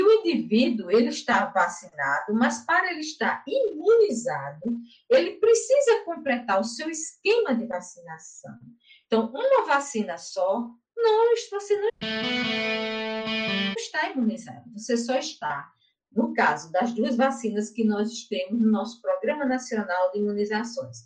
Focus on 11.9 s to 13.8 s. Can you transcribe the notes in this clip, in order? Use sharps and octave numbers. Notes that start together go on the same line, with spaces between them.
A3
B3
A3
A3
G3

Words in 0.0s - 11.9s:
o indivíduo, ele está vacinado, mas para ele estar imunizado, ele precisa completar o seu esquema de vacinação. Então, uma vacina só, não, você não